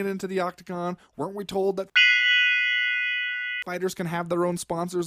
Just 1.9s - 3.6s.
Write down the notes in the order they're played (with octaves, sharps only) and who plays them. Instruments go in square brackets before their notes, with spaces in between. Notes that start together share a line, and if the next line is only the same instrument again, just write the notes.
[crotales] F#6 B6 C7 D#7 F7 F#7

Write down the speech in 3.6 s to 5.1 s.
fighters can have their own sponsors?